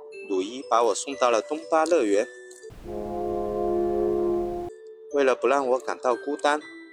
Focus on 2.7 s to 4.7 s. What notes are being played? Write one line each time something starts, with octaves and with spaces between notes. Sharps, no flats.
G#2 F4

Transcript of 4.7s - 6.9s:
为了不让我感到孤单，